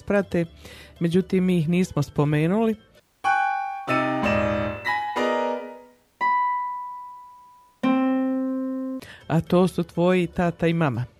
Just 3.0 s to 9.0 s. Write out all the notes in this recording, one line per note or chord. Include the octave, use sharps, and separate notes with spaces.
G5 G#5 C#6 F#6
C3 D#4 E6 A6 C#7 D#7
D#1 G#2 D5 D#5 E7
G#5 B5 A#6 B6
B3 G#4 A#4 D5 D#5 A#5
B5
C4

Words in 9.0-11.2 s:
a to su tvoji tata i mama.